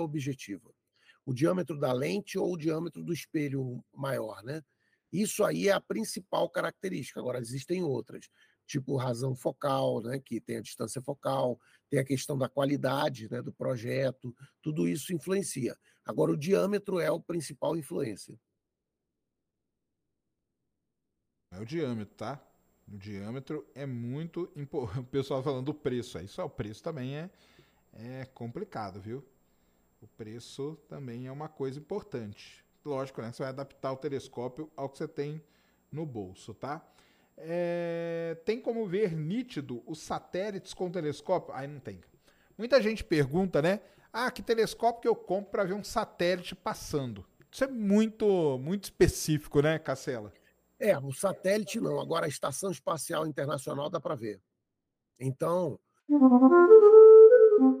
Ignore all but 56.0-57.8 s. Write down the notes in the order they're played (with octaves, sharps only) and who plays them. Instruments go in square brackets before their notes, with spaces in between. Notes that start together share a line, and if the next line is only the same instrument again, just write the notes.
[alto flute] D4
C4
B3
C4
F4
A4
G#4
A4
B4
A4
G#4
C4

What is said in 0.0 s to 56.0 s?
objetiva. O diâmetro da lente ou o diâmetro do espelho maior, né? Isso aí é a principal característica. Agora, existem outras tipo razão focal, né, que tem a distância focal, tem a questão da qualidade né, do projeto, tudo isso influencia. Agora, o diâmetro é o principal influência. É o diâmetro, tá? O diâmetro é muito importante. O pessoal falando do preço aí, só o preço também é, é complicado, viu? O preço também é uma coisa importante. Lógico, né? Você vai adaptar o telescópio ao que você tem no bolso, tá? É, tem como ver nítido os satélites com telescópio? Aí não tem. Muita gente pergunta, né? Ah, que telescópio que eu compro para ver um satélite passando? Isso é muito, muito específico, né, Cacela? É, o satélite não. Agora a Estação Espacial Internacional dá para ver. Então,